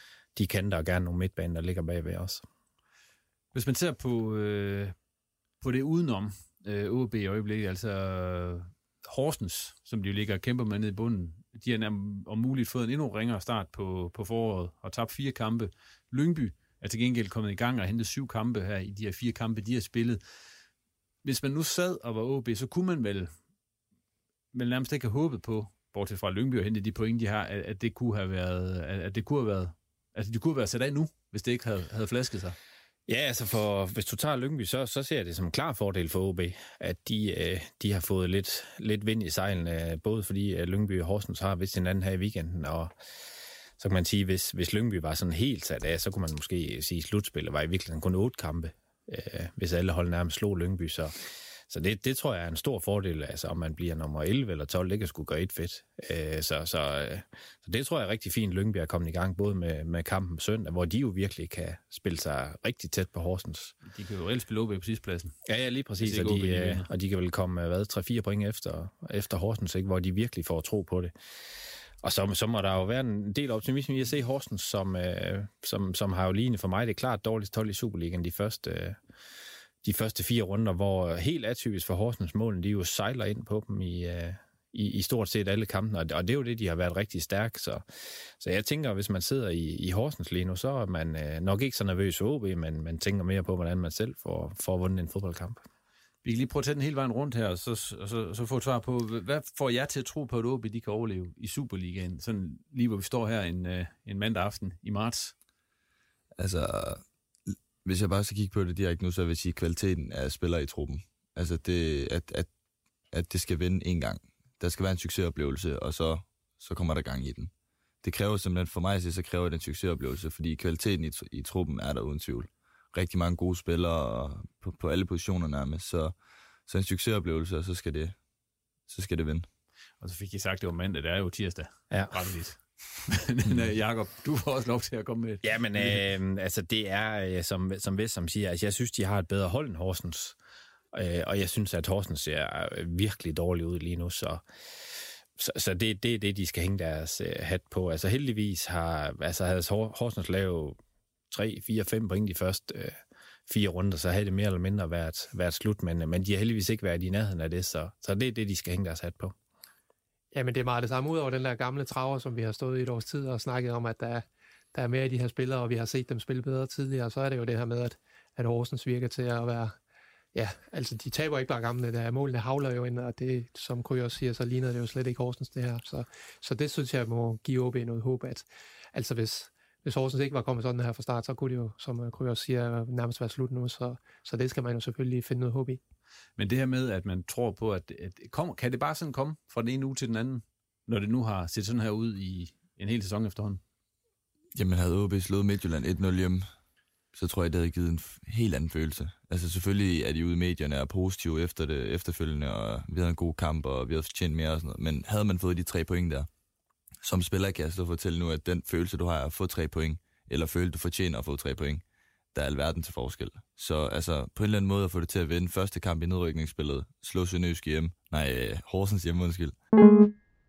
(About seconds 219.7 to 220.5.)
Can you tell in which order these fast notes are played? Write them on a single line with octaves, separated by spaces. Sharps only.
A3 G#4 G#3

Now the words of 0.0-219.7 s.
de kanter og gerne nogle midtbaner, der ligger bagved os. Hvis man ser på, øh, på det udenom øh, OB i øjeblikket, altså øh, Horsens, som de jo ligger og kæmper med nede i bunden, de har om muligt fået en endnu ringere start på, på foråret og tabt fire kampe. Lyngby er til gengæld kommet i gang og hentet syv kampe her i de her fire kampe, de har spillet. Hvis man nu sad og var OB, så kunne man vel, vel nærmest ikke have håbet på, bortset fra Lyngby og hente de point, de har, at, at det kunne have været, at, at det kunne have været, altså de kunne have været sat af nu, hvis det ikke havde, havde flasket sig. Ja, altså for, hvis du tager Lyngby, så, så ser jeg det som en klar fordel for OB, at de, øh, de har fået lidt, lidt vind i sejlene, både fordi Lyngby og Horsens har vist hinanden her i weekenden, og så kan man sige, hvis, hvis Lyngby var sådan helt sat af, så kunne man måske sige, at slutspillet var i virkeligheden kun otte kampe, øh, hvis alle hold nærmest slog Lyngby, så så det, det tror jeg er en stor fordel, altså om man bliver nummer 11 eller 12, det kan sgu gøre et fedt. Øh, så, så, øh, så det tror jeg er rigtig fint, Lyngby er kommet i gang, både med, med kampen søndag, hvor de jo virkelig kan spille sig rigtig tæt på Horsens. De kan jo reelt spille OB på sidstpladsen. Ja, ja, lige præcis, og de, de og de kan vel komme, hvad, 3-4 point efter, efter Horsens, ikke, hvor de virkelig får tro på det. Og så, så må der jo være en del optimisme i at se Horsens, som, øh, som, som har jo lignende for mig det er klart dårligst hold i Superligaen de første, øh, de første fire runder, hvor helt atypisk for Horsens målen, de jo sejler ind på dem i, uh, i, i stort set alle kampene, og det er jo det, de har været rigtig stærke. Så, så jeg tænker, hvis man sidder i, i Horsens lige nu, så er man uh, nok ikke så nervøs for OB, men man tænker mere på, hvordan man selv får, får vundet en fodboldkamp. Vi kan lige prøve at tage den hele vejen rundt her, og så, og så, så få et svar på, hvad får jeg til at tro på, at OB de kan overleve i Superligaen, sådan lige hvor vi står her en, uh, en mandag aften i marts? Altså, hvis jeg bare skal kigge på det direkte nu, så vil jeg sige kvaliteten af spillere i truppen. Altså, det, at, at, at det skal vende en gang. Der skal være en succesoplevelse, og så, så kommer der gang i den. Det kræver simpelthen, for mig at sige, så kræver det en succesoplevelse, fordi kvaliteten i, i truppen er der uden tvivl. Rigtig mange gode spillere på, på alle positioner nærmest, så, så en succesoplevelse, og så skal det, så skal det vinde. Og så fik I sagt, at det var mandag, det er jo tirsdag. Ja. Retteligt. men uh, Jacob, du får også lov til at komme med. Ja, men øh, altså det er, øh, som, som Vest som siger, altså jeg synes, de har et bedre hold end Horsens. Øh, og jeg synes, at Horsens ser virkelig dårligt ud lige nu, så, så, så det, det er det, de skal hænge deres øh, hat på. Altså heldigvis har, altså havde Horsens lavet 3, 4, 5 point de første øh, fire runder, så havde det mere eller mindre været, været slut, men, men de har heldigvis ikke været i nærheden af det, så, så det er det, de skal hænge deres hat på. Jamen, det er meget det samme. Udover den der gamle traver, som vi har stået i et års tid og snakket om, at der, der er mere af de her spillere, og vi har set dem spille bedre tidligere, så er det jo det her med, at, at Horsens virker til at være... Ja, altså de taber ikke bare gamle, der målene havler jo ind, og det, som Kry også siger, så ligner det jo slet ikke Horsens det her. Så, så det synes jeg må give OB noget håb, at altså hvis, hvis Horsens ikke var kommet sådan her fra start, så kunne det jo, som Kry også siger, nærmest være slut nu, så, så det skal man jo selvfølgelig finde noget håb i. Men det her med, at man tror på, at, at kom, kan det bare sådan komme fra den ene uge til den anden, når det nu har set sådan her ud i en hel sæson efterhånden? Jamen havde OB slået Midtjylland 1-0 hjemme, så tror jeg, det havde givet en helt anden følelse. Altså selvfølgelig er de ude i medierne og positive efter det efterfølgende, og vi havde en god kamp, og vi havde fortjent mere og sådan noget. Men havde man fået de tre point der, som spiller kan jeg så fortælle nu, at den følelse, du har at få tre point, eller føle, du fortjener at få tre point, der er alverden til forskel. Så altså, på en eller anden måde at få det til at vinde første kamp i nedrykningsspillet, slå Sønderjysk hjem, nej, øh, Horsens hjemme, undskyld,